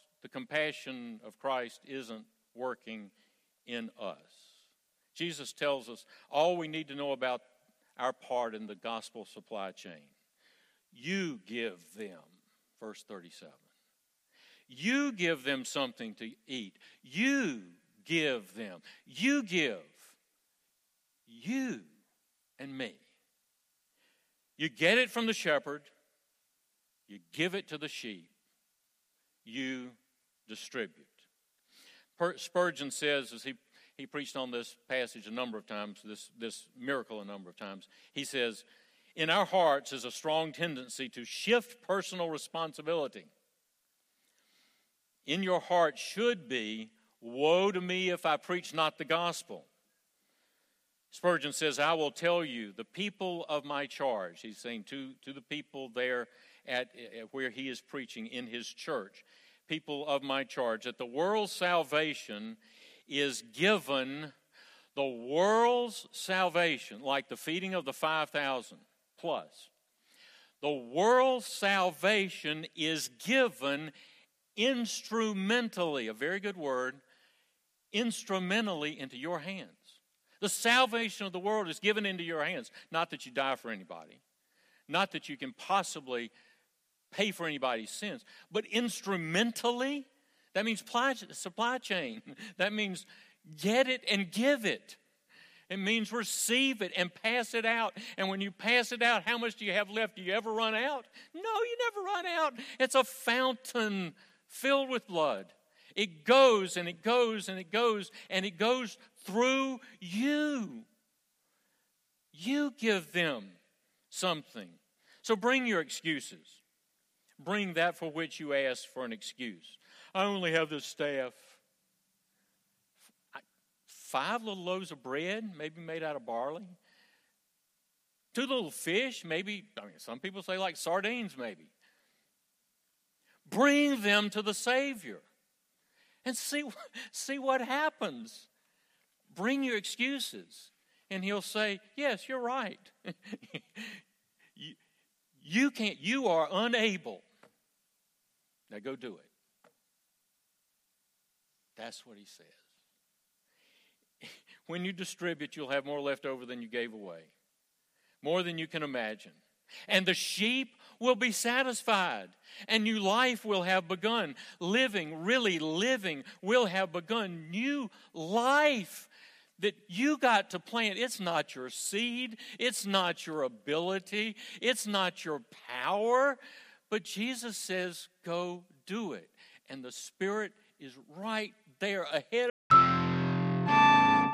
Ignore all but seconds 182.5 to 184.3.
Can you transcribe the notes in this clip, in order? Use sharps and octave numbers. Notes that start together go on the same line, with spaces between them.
C3 F3 E6
A2 C#3 A5 D6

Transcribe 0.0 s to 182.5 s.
the compassion of Christ isn't working in us. Jesus tells us all we need to know about our part in the gospel supply chain. You give them, verse 37. You give them something to eat. You give them. You give. You and me. You get it from the shepherd, you give it to the sheep, you distribute. Spurgeon says, as he, he preached on this passage a number of times, this, this miracle a number of times, he says, In our hearts is a strong tendency to shift personal responsibility. In your heart should be, Woe to me if I preach not the gospel. Spurgeon says, I will tell you, the people of my charge, he's saying to, to the people there at, at where he is preaching in his church, people of my charge, that the world's salvation is given, the world's salvation, like the feeding of the 5,000 plus, the world's salvation is given instrumentally, a very good word, instrumentally into your hands. The salvation of the world is given into your hands. Not that you die for anybody, not that you can possibly pay for anybody's sins, but instrumentally, that means supply chain. That means get it and give it. It means receive it and pass it out. And when you pass it out, how much do you have left? Do you ever run out? No, you never run out. It's a fountain filled with blood. It goes and it goes and it goes and it goes through you. You give them something. So bring your excuses. Bring that for which you ask for an excuse. I only have this staff. Five little loaves of bread, maybe made out of barley. Two little fish, maybe, I mean, some people say like sardines, maybe. Bring them to the Savior and see, see what happens. Bring your excuses. And he'll say, Yes, you're right. you, you can't, you are unable. Now go do it. That's what he says. When you distribute, you'll have more left over than you gave away, more than you can imagine. And the sheep will be satisfied, and new life will have begun. Living, really living, will have begun. New life that you got to plant. It's not your seed, it's not your ability, it's not your power, but Jesus says, go do it. And the Spirit is right there ahead